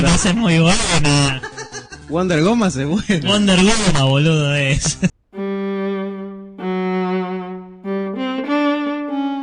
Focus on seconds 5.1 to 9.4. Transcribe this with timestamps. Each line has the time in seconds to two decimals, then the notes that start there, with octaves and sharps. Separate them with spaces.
5.35 G3
6.60 F#3
7.85 G3
8.16 C4
8.47 D4
9.09 C#4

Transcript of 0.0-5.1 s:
No sé, es muy buena. Wonder Gomas es buena. Wonder Goma, boludo, es.